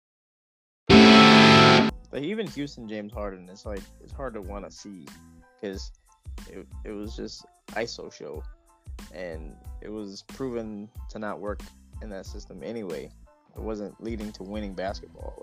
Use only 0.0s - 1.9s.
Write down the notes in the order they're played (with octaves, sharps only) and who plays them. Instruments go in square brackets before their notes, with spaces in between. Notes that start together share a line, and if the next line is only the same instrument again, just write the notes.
[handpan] A3 C#4 G4 [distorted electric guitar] C4 F#4 [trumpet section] E4 A4